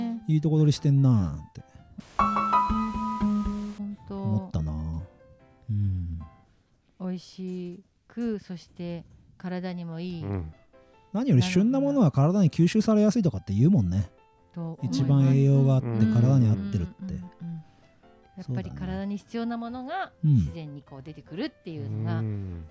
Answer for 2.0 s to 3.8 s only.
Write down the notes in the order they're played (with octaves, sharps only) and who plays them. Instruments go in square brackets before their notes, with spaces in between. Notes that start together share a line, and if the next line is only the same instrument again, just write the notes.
[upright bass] G#3 [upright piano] C#6 E6
[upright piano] C#6 E6
B5 D#6
[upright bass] A3
A3
G#3
G#3